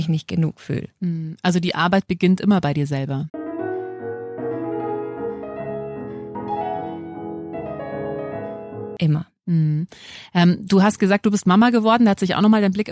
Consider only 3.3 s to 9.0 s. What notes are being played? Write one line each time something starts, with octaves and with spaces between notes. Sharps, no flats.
D#4
E4
A#2 A#3 C#4 F#4
A#2 A#3 C#4
B2 A#3 C#4 D#4
E4
G#4
A#4
B2 A#3 C#4 G#4
C#2 C#3 G#3 A#4
D#5
C#2 C#3 G#3 E5
E2 B2 G#3 C#4
E2 B2 G#3 C#4 A#5
G#5
E5
F#5
F#2 E3 G#3 C#4
F#2 E3 G#3 C#4
D#2 C#3 G#3 B3 E5
D#5
C#5
D#2 C#3 G#3 B3 C#5
C#5
D#5
A#2 G#3 B3 E5
A#2 G#3 B3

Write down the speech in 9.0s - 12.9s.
Immer. Mhm. Ähm, du hast gesagt, du bist Mama geworden, da hat sich auch nochmal dein Blick